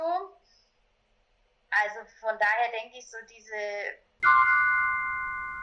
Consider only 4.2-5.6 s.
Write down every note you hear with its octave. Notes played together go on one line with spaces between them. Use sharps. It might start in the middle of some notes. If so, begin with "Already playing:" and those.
C6 D6 F6 F#6 C7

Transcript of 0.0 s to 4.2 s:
Also von daher denke ich so, diese